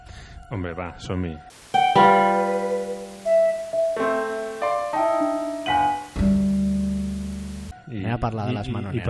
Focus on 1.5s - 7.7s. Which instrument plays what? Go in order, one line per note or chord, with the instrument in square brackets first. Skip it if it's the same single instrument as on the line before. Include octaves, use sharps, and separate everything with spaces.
[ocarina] F#5 [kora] G5
[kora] G3 F4 [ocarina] B4
[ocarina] E5
[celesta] E5
[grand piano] A3 C4
[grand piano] D5 C6 [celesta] F5
[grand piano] D#4 E4 [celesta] G5 A5
[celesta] D4
[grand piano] G1 F#5 F#7 [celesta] G#5 B6 D#7
[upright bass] D2 G3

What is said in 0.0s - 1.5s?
Home, va, som-hi.